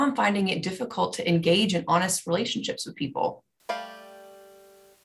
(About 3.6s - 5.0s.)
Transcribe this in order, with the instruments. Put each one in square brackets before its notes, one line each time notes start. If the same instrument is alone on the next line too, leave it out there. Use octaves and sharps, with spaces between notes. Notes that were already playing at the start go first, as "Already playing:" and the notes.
[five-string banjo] G3 A3 G4 D5 F5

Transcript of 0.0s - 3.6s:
I'm finding it difficult to engage in honest relationships with people.